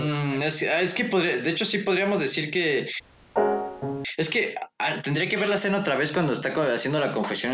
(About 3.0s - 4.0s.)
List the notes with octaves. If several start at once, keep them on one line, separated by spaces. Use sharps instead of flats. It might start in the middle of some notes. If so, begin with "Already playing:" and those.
G#3 C#4 F#4 A#4
C#3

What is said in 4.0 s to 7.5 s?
Es que ah, tendría que ver la escena otra vez cuando está haciendo la confesión